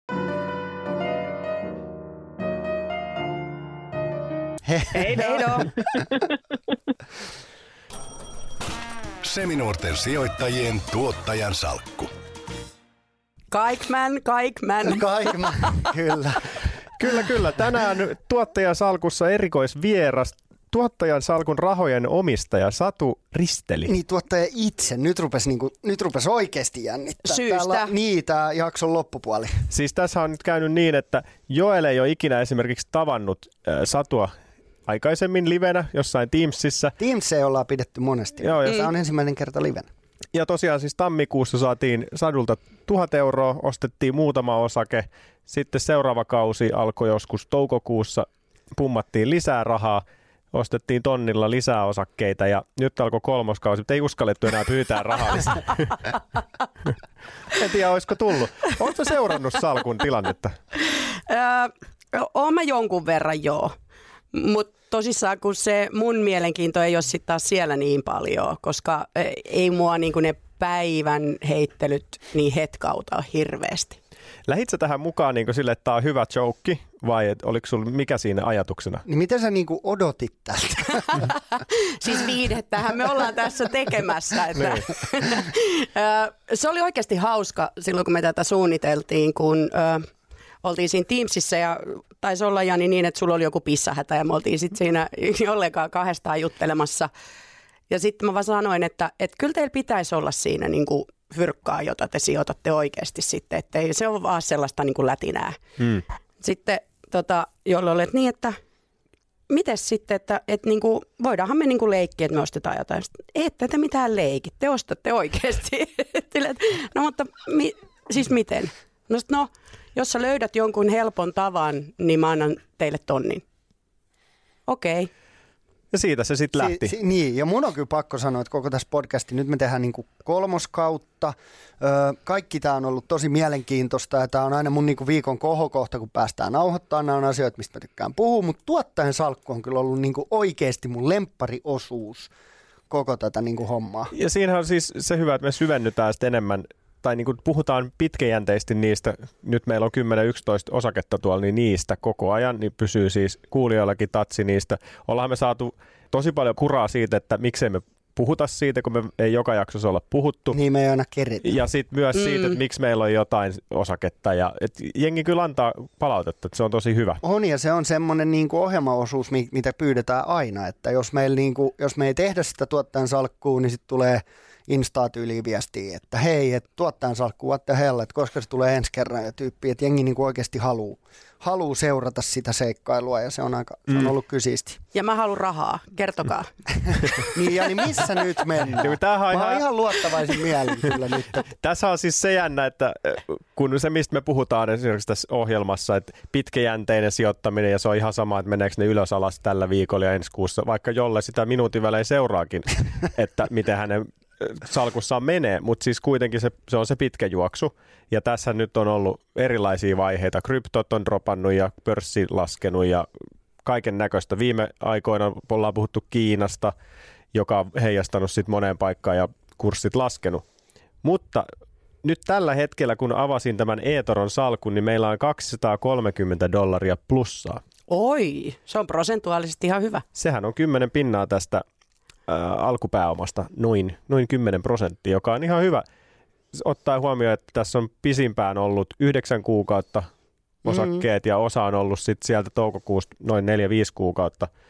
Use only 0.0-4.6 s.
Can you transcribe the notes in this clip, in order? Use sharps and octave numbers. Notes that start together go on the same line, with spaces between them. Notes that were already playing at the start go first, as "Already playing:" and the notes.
F#2 D3 F3 B4
D5
B4
F#2 D3 F3 D5
F5
D#5
D5
D#5
D#2 D#3 F#3
D#2 D#3 F#3 D#5
D#5
F5
D2 D3 F3 F5
D2 D3 F3 D#5
D5
D#4